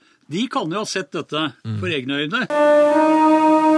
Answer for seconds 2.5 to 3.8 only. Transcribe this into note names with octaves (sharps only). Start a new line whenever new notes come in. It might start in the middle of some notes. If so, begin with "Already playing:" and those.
Already playing: D4
D#4